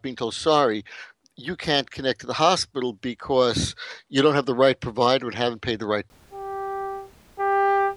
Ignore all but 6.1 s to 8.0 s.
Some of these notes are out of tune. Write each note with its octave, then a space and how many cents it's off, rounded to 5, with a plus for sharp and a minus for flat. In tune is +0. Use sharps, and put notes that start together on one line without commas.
G4 -5
G4 +15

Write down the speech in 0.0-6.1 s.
being told, sorry, you can't connect to the hospital because you don't have the right provider and haven't paid the right